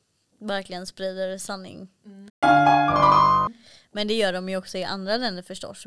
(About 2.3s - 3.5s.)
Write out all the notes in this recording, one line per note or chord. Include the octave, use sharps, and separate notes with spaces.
D3 F5 G#5
F5 G#5
G1 D6
C6
B5 D6
C6 D#6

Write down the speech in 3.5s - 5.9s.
Men det gör de ju också i andra länder förstås.